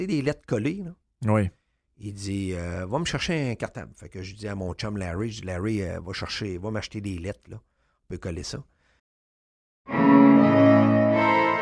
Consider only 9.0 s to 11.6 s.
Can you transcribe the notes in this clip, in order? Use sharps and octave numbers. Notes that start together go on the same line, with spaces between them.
C#3 E3 A3 A#3 C#4
A2 E3 C#4 D#5
E4 A4 A#4 C5